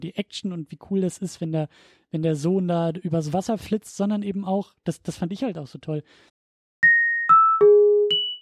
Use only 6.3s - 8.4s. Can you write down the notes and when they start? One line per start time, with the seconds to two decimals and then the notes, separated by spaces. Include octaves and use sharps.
6.83 A#6
7.29 E6
7.61 G#4
8.11 F#7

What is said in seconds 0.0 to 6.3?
die Action und wie cool das ist, wenn der, wenn der Sohn da übers Wasser flitzt, sondern eben auch, das, das fand ich halt auch so toll,